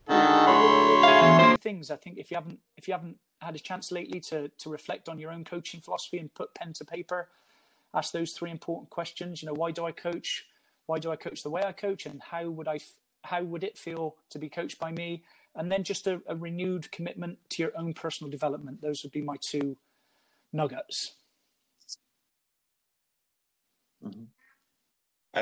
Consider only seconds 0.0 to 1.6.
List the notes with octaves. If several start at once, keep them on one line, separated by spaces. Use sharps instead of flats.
D3 D#3 G#3 F#4 A4 F#5
A2 F#3 C#5 B5 C6
A4
G#4 E5 F5
E2
F3 A#3 C5 C6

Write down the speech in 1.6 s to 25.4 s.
things. I think if you haven't if you haven't had a chance lately to to reflect on your own coaching philosophy and put pen to paper, ask those three important questions. You know, why do I coach? Why do I coach the way I coach? And how would I how would it feel to be coached by me? And then just a, a renewed commitment to your own personal development. Those would be my two nuggets. Mm-hmm. I